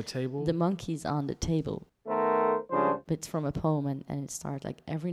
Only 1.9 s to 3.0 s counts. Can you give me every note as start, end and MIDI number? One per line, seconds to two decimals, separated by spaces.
2.07 2.55 51
2.07 2.55 57
2.07 2.55 59
2.07 2.55 69
2.07 2.55 70
2.07 2.55 72
2.71 2.91 37
2.71 2.91 49
2.71 2.91 53
2.71 2.91 55
2.71 2.91 62
2.71 2.91 72